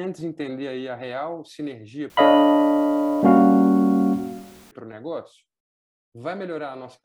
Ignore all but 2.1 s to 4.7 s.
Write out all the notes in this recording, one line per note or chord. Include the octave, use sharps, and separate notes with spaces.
D4 A4 C#5 D#5 F5 B5
G3 A#3 C#4 F#4 F5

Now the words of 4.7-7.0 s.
para o negócio? Vai melhorar a nossa